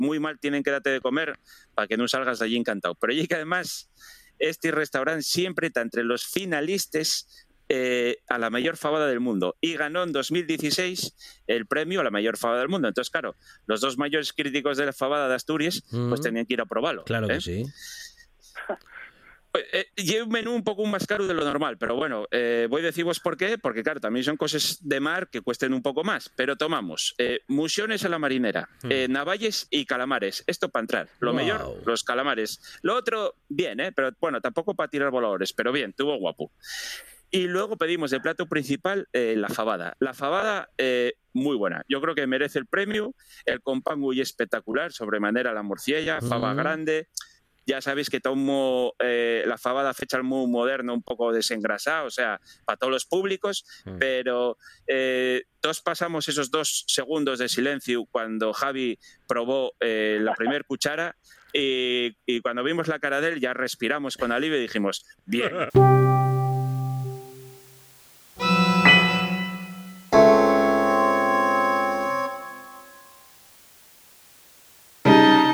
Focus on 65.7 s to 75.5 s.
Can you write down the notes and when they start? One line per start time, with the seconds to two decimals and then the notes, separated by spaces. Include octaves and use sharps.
65.75 C3 G4
68.40 F3 F#3 B4 E6
68.85 B6 D#7 F#7
70.13 C#2 A3 C4 C#5
75.05 C#3 G3 D#4 A5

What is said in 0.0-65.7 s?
Muy mal tienen que darte de comer para que no salgas de allí encantado. Pero y que además este restaurante siempre está entre los finalistas eh, a la mayor fabada del mundo y ganó en 2016 el premio a la mayor fabada del mundo. Entonces, claro, los dos mayores críticos de la fabada de Asturias pues tenían que ir a probarlo. Claro ¿eh? que sí. Eh, y un menú un poco más caro de lo normal, pero bueno, eh, voy a deciros por qué, porque claro, también son cosas de mar que cuesten un poco más, pero tomamos eh, musiones a la marinera, eh, navalles y calamares, esto para entrar, lo Wow. mejor, los calamares, lo otro, bien, ¿eh? pero bueno, tampoco para tirar voladores, pero bien, tuvo guapo. Y luego pedimos de plato principal eh, la fabada. La fabada, eh, muy buena. Yo creo que merece el premio. El compango y espectacular, sobremanera la morcilla, fava Mm. grande. Ya sabéis que tomo eh, la fabada fecha muy moderno, un poco desengrasada, o sea, para todos los públicos, Mm. pero eh, todos pasamos esos dos segundos de silencio cuando Javi probó eh, la primer cuchara y, y cuando vimos la cara de él ya respiramos con alivio y dijimos, bien,